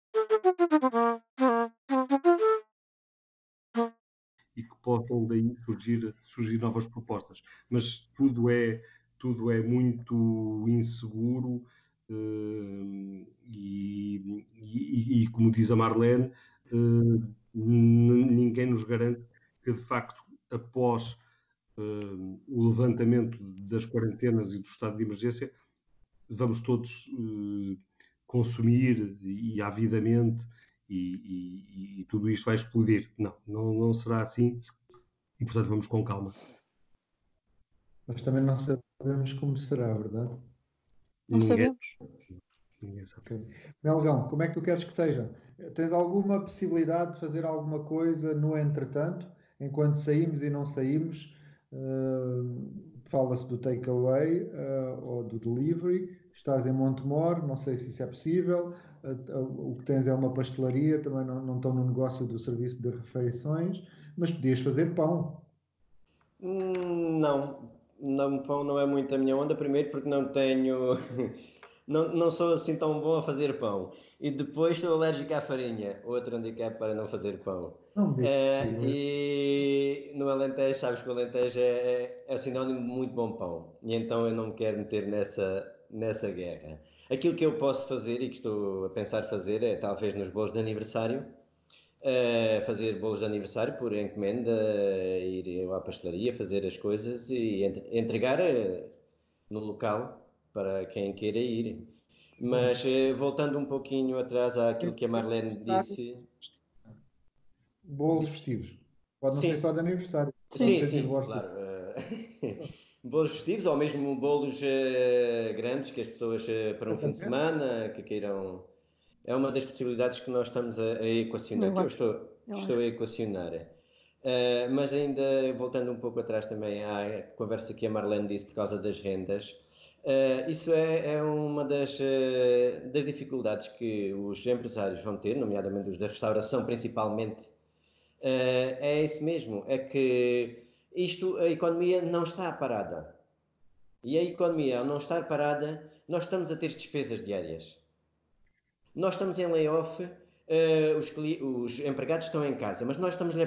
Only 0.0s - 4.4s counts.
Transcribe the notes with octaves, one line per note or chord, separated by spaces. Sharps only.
A4
A4
F#4
F4
D#4
C4
A#3
C4
A#3
C#4
C4
C#4
F4
A4
A#3